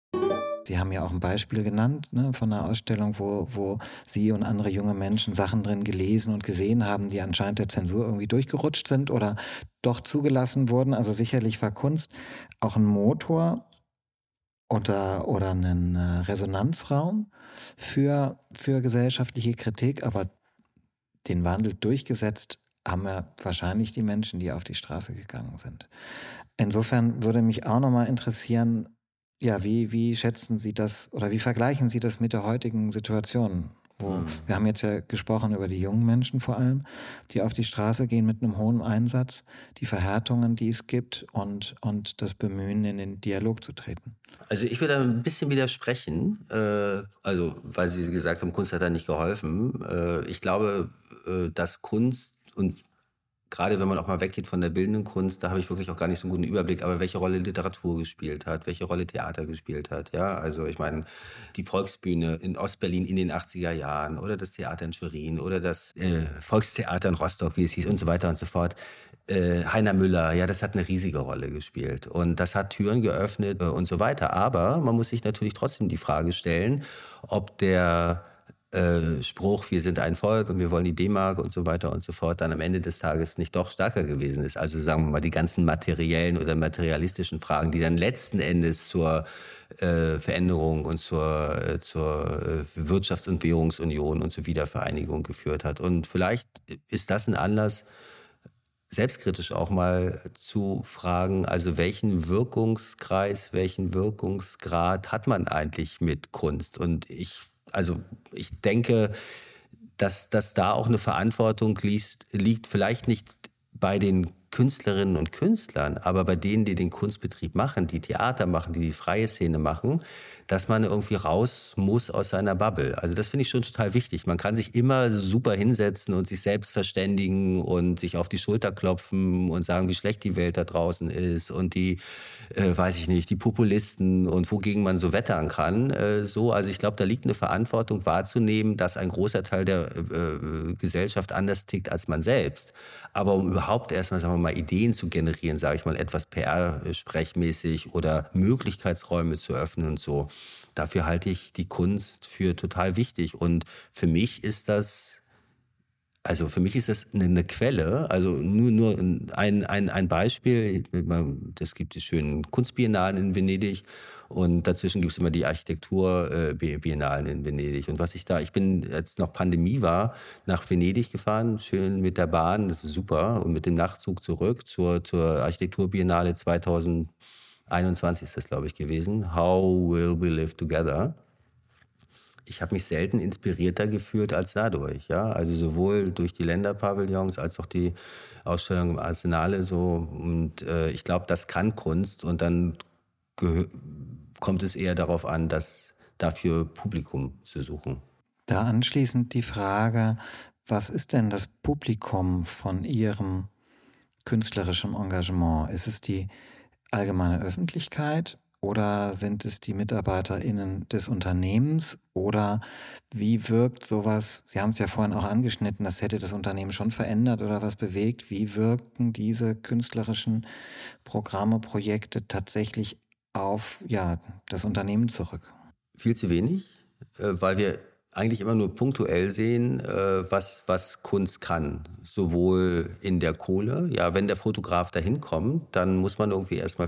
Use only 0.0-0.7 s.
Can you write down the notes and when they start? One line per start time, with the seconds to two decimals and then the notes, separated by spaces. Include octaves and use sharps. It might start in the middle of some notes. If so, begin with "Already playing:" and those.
0.14 F#4
0.22 G4
0.30 D5